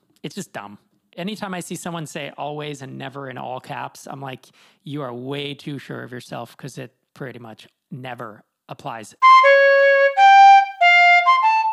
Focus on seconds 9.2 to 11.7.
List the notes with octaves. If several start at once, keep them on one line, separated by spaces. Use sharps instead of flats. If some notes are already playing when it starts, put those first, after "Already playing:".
C6
C#5
G5
F5
C6
A5